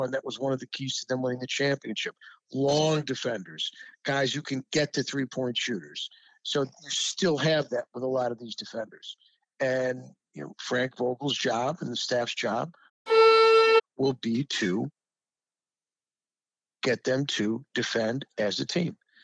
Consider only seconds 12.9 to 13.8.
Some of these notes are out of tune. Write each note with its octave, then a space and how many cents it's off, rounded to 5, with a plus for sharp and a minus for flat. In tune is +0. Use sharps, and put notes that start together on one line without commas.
A4 +30